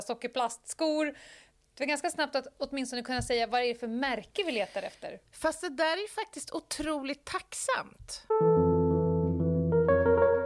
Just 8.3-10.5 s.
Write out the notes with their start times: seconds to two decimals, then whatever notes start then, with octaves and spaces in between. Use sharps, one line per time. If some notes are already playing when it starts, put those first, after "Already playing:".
Already playing: A4
8.41 E3
8.56 F2
8.73 E3
8.90 E3
9.06 F2
9.23 F2
9.40 E3
9.56 F2
9.72 F2 A#4
9.88 F2 C#5
10.06 F2 A#4
10.17 A#4
10.22 C#5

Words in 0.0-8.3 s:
sockerplastskor. Det var ganska snabbt att åtminstone kunna säga vad det är för märke vi letar efter. Fast det där är ju faktiskt otroligt tacksamt.